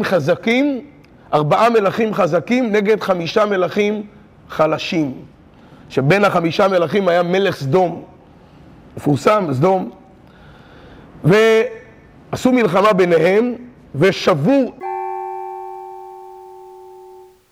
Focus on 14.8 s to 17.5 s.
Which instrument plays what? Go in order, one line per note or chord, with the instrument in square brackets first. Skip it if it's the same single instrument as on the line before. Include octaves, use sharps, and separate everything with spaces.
[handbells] F#4 G5 A5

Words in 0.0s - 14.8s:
חזקים, ארבעה מלכים חזקים נגד חמישה מלכים חלשים. שבין החמישה מלכים היה מלך סדום, מפורסם, סדום. ועשו מלחמה ביניהם ושבו